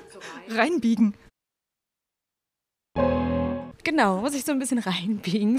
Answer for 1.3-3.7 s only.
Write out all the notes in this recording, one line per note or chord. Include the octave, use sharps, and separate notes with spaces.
E2 B2 C5 C#5 G#5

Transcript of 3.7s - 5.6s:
Genau, muss ich so ein bisschen reinbiegen.